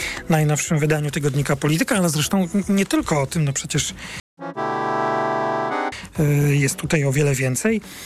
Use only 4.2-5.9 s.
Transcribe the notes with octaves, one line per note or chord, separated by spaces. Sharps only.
E3 F3 C#4
B2 D3 A3 E4 G4
C4 D4 D#4 G4 G#4 F#5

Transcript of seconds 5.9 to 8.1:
e, jest tutaj o wiele więcej.